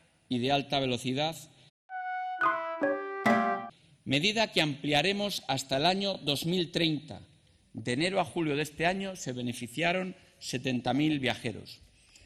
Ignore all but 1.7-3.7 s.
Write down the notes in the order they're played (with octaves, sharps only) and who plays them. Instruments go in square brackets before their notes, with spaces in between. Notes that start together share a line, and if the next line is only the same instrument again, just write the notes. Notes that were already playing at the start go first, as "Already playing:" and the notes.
[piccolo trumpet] F#5
[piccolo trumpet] E4 [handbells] C6 D#6 F#6
[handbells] D4 C#5 [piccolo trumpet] G4
[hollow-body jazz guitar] A#2 G3 [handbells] A3 B6 [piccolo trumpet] G4